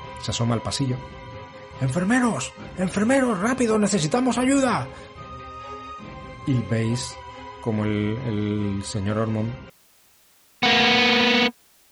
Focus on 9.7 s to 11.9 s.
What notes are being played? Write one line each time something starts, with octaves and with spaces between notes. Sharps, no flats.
A#3 B3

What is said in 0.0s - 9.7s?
se asoma al pasillo. ¡Enfermeros! ¡Enfermeros! ¡Rápido! ¡Necesitamos ayuda! Y veis como el, señor Ormond